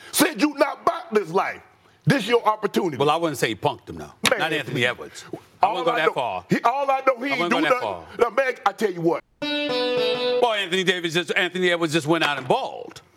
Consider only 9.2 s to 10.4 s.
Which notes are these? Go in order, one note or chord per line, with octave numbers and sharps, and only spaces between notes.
D4
B3
A3
B3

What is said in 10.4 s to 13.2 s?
Boy, Anthony Davis just Anthony Edwards just went out and balled.